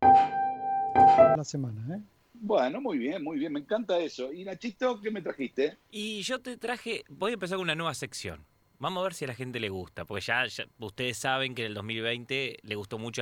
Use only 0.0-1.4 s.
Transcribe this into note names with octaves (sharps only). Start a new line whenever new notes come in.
G5
G5
E5